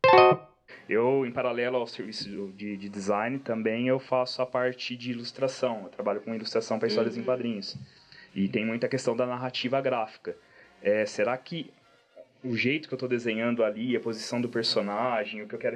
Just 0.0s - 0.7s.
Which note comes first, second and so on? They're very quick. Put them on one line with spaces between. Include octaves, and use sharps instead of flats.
C5 A5 F#4 D#5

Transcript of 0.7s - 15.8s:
Eu, em paralelo ao serviço de, de design, também eu faço a parte de ilustração. Eu trabalho com ilustração para histórias em quadrinhos. E tem muita questão da narrativa gráfica. É, será que o jeito que eu estou desenhando ali, a posição do personagem, o que eu quero